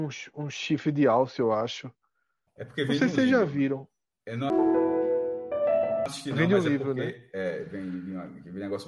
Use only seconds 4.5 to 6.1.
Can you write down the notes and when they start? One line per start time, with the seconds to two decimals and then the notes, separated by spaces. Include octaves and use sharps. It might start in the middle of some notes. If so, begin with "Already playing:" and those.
Already playing: E4 F#4
4.58 A4
4.74 B4
5.52 D5
5.67 E5
5.83 E5